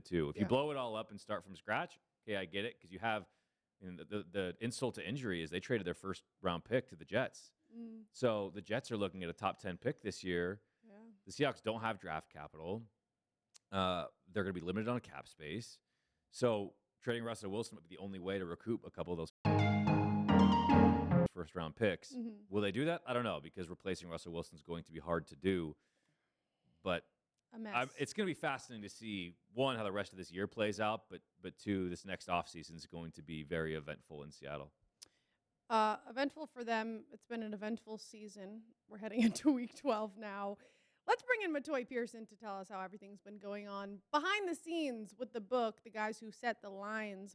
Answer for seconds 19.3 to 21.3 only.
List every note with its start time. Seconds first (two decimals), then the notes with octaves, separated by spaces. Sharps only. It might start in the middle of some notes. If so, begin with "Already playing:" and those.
19.45 G#2 D#3 G#3 G#5
19.59 F5
19.87 G#2 D#3 G#3 G#5
20.28 F2 D#3 G3 A#3 C#4 A#5
20.39 C6
20.52 A#5
20.69 F2 D#3 G3 A#3 C#4 G#5
21.11 C#3 F3